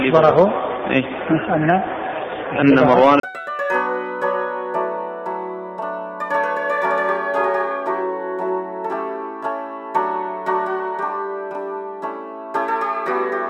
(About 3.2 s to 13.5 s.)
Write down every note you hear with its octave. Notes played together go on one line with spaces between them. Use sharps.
F#5
E5
D5
C#5
F#3 B3 D4 B4
F#3 B3 D4 C#5
F#3 A3 E4 D5
F#3 A3 E4
A3 D4
D5
A3 D4 C#5
B4
C#5
C#5
F#3 A3 C#4 C#5
D5
C#5
G4
F#3 A3 C#4 G4
F#4
G4
F#3 A3 E4 F#4
F#3 A3 E4
A4
A3 C#4 E4 G4
A3 C#4 E4
F#3 A3 D4
F#3 A3 D4 F#4
F#4
G3 D4 G4
G3 D4
A3 C#4 E4
A3 C#4 E4 G4
A4
G4
G3 B3 E4 F#4
G4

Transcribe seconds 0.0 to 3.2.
أخبره إيه؟ أن أن مروان